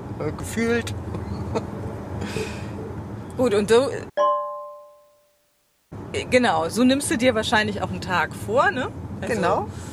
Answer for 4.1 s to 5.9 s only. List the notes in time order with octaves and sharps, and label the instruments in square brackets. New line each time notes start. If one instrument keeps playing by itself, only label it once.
[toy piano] D5 G#5 C6